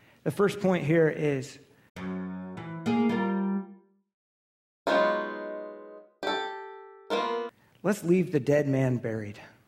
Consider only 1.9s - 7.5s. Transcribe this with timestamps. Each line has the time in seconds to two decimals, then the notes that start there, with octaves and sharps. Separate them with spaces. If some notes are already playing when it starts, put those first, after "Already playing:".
1.96 F#2
2.57 E3
2.86 A#3 G#4
3.09 G3 F4 A#4
4.87 F#3 G#3 B3 D#4 F4
6.23 G4 A4
7.10 A#3 B3 F4 A#4